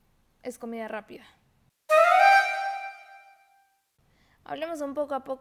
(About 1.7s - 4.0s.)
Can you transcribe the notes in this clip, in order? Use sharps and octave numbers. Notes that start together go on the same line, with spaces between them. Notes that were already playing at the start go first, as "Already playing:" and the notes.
D#5
E5
F5
F#5
G5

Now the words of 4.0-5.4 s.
Hablemos un poco, a